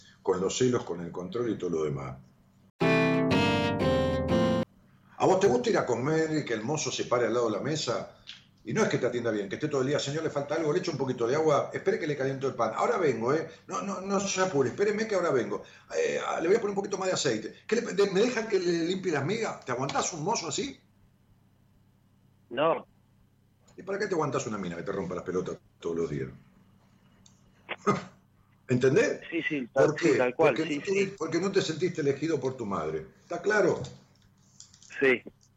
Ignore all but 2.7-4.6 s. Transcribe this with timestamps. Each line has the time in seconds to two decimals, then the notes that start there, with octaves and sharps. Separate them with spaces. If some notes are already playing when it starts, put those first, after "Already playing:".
2.81 C3 E3 G3 A3
3.30 A1 G2 D3 G3 A#3 D4
3.80 E1 E2 D3 G3 C4
4.29 A2 F3 A#3 C4